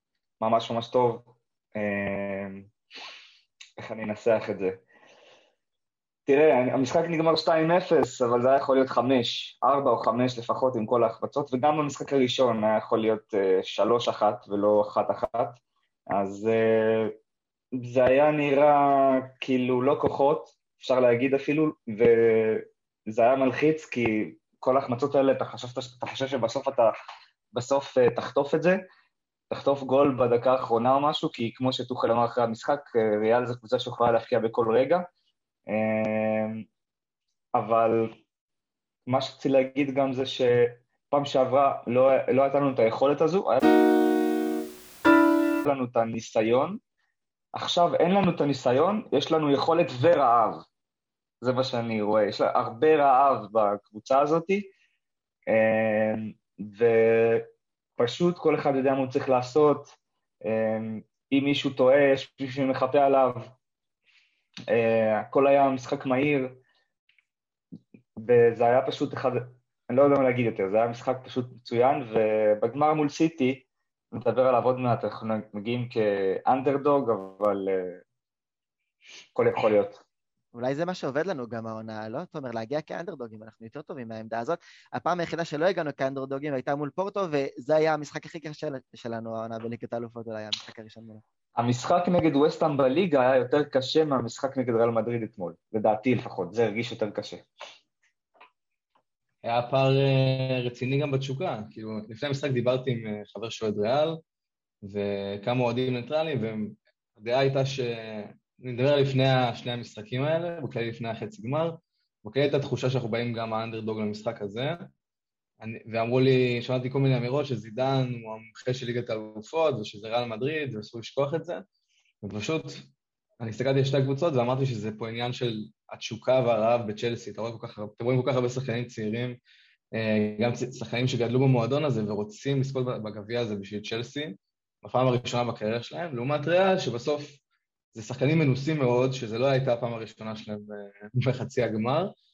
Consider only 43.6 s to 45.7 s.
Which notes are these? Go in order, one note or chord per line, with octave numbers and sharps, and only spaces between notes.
A#3 D#4 F#4
D4 E4 B5 F6 A6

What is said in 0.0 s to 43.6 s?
ממש ממש טוב. אמ, איך אני אנסח את זה? תראה, המשחק נגמר 2-0, אבל זה היה יכול להיות 5, 4 או 5 לפחות עם כל ההחפצות, וגם במשחק הראשון היה יכול להיות 3-1 אה, ולא 1-1, אז אה, זה היה נראה כאילו לא כוחות, אפשר להגיד אפילו, וזה היה מלחיץ, כי כל ההחמצות האלה, אתה חושב, אתה חושב שבסוף אתה בסוף תחטוף את זה, תחטוף גול בדקה האחרונה או משהו, כי כמו שטוחל אמר אחרי המשחק, ריאל זו קבוצה שיכולה להפקיע בכל רגע. אבל מה שרציתי להגיד גם זה שפעם שעברה לא, לא הייתה לנו את היכולת הזו, היה